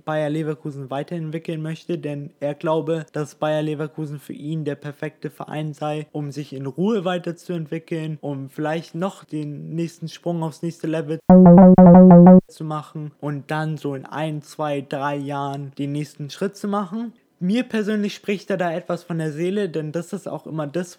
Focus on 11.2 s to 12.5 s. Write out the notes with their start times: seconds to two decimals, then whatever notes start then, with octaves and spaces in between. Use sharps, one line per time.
11.30 F#3
11.46 F3
11.58 G3
11.62 F#3
11.78 F#3
11.86 F3
11.94 F#3
12.10 F3
12.26 F#3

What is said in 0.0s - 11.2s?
Bayer Leverkusen weiterentwickeln möchte, denn er glaube, dass Bayer Leverkusen für ihn der perfekte Verein sei, um sich in Ruhe weiterzuentwickeln, um vielleicht noch den nächsten Sprung aufs nächste Level